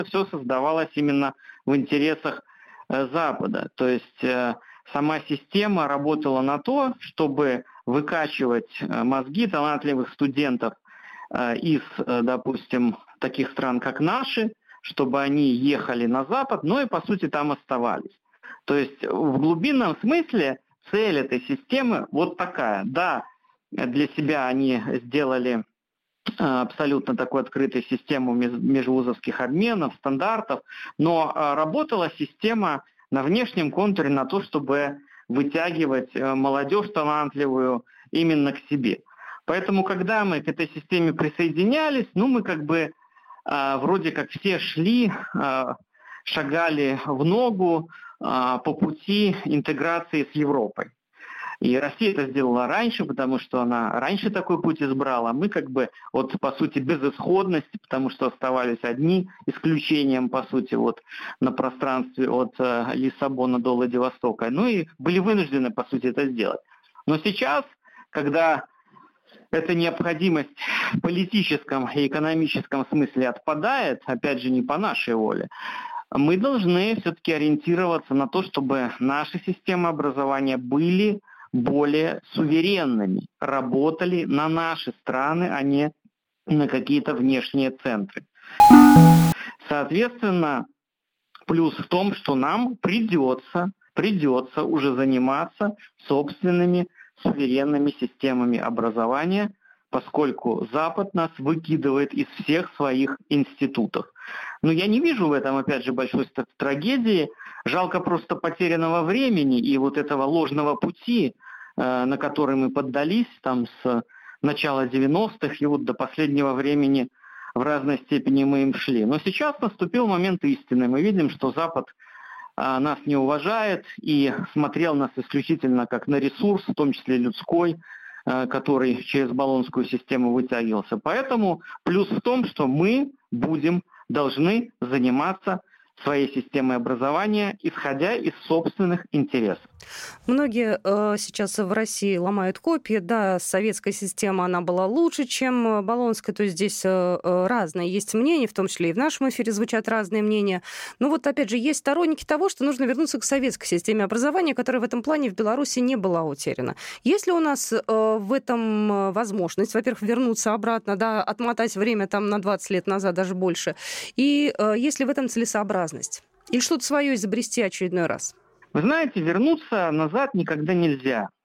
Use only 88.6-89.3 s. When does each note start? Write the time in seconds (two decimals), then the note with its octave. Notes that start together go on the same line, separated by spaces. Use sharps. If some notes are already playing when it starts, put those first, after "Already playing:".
Already playing: G#5
88.70 B3 D4
88.96 E3